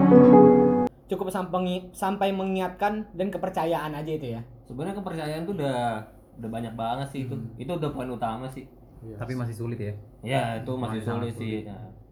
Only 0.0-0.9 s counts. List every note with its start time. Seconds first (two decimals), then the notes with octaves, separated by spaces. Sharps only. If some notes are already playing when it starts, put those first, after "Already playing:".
Already playing: D3 F#3 C#4
0.11 B3
0.33 G#4